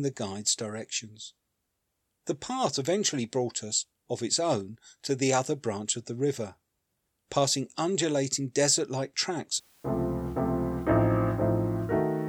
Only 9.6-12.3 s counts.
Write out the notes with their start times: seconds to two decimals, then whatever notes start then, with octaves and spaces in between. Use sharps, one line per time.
9.84 C#2 C3 F3 A3
10.36 C#2 C3 F3 A3
10.87 A1 A2 F3 C4 D#4
11.38 A1 A2 F3 C4 D#4
11.89 D#3 A3 D#4 F#4 A#4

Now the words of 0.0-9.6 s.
the guide's directions. The path eventually brought us, of its own, to the other branch of the river, passing undulating desert-like tracts